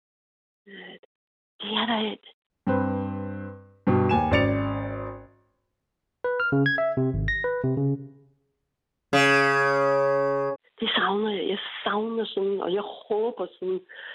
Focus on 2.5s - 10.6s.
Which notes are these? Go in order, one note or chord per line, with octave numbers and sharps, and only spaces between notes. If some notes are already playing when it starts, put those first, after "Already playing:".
G2 C4 B4
G2 B2
D#2 G#5 E7
G#1 C#4 D5 A6 C#7 F7
B4
F6
C#3
G#6
E5
C3
G#1
A#6
B4
C3
C#3
C#3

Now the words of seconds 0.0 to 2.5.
Øh, det er der et,